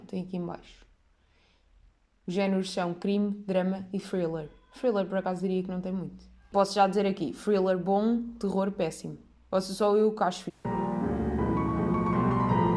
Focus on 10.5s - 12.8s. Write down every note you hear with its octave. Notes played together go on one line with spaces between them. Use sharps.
A#1 A#2 G3 A#5
E1 D2 C#3
B1 A2 E3 G#3 B5
C#6
B1 A2 F3 G#3
C#6
C#6
B1 B2 G3 C6
C6
B5
A1 A2 F3 G#3 A#5
B5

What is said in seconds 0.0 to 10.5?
tem aqui embaixo. Os géneros são crime, drama e thriller. Thriller, por acaso, diria que não tem muito. Posso já dizer aqui: thriller bom, terror péssimo. Seja, só eu que acho